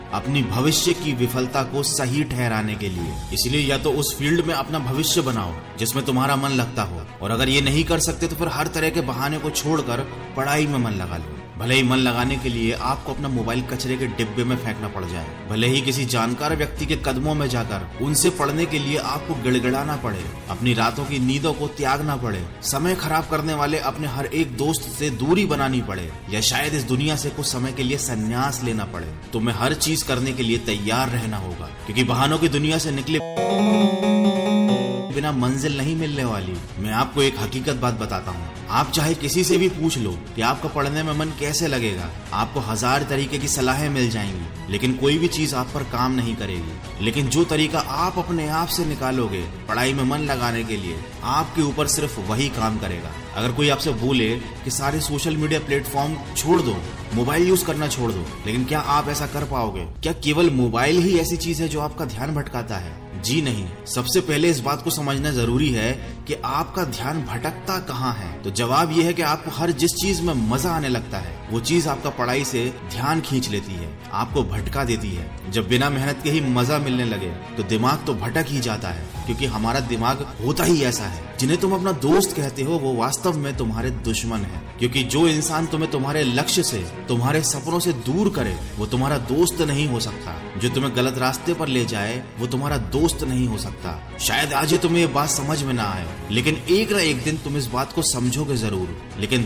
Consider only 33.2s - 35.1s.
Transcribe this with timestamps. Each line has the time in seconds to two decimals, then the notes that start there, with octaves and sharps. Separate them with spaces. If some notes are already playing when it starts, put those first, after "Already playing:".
Already playing: E3
33.37 F#3 A#3
33.50 G3
33.58 G#3
33.66 A3
33.70 F#3 G#3
33.81 G3
34.02 F#3 G#3
34.24 G3
34.35 F#3
34.46 G#3
34.68 B2 G3